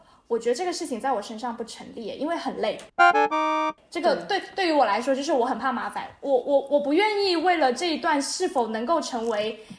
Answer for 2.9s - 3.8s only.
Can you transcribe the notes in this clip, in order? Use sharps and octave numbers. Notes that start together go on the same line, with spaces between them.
F4 F5 G5 F6
D4 A4 G#5
D#4 D6